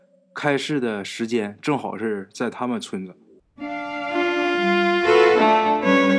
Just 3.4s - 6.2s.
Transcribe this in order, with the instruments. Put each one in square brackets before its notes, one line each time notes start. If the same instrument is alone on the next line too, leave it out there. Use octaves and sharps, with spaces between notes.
[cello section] D4 F5
[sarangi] F4
[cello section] G3
F#4 A4 B4
[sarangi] A3 [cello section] D4 E5
[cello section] G3 C#4 B4 [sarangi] C#5